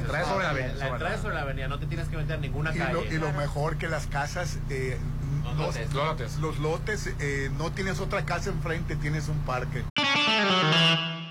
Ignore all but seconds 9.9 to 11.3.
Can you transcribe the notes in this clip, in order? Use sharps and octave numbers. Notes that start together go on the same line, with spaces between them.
D4
C#4
D4
A3
G#3
G3
F#3
D#3
E3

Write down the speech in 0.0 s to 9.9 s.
entrada es sobre la avenida, La entrada la- es sobre la avenida, no te tienes que meter en ninguna Y calle. lo, y lo mejor que las casas, eh, Los lotes. Los lotes. los lotes, eh, no tienes otra casa enfrente, tienes un parque.